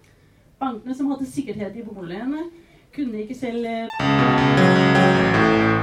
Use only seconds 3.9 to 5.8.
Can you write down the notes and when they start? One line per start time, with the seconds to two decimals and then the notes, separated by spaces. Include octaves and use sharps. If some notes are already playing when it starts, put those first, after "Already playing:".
Already playing: A5
3.99 C#2
4.19 B2
4.38 C#2
4.57 F#3
4.75 C#2
4.95 F#3 G5
5.15 A1
5.34 A2
5.53 A1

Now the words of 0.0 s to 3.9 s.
Bankene som hadde sikkerhet i boligene, kunne ikke selge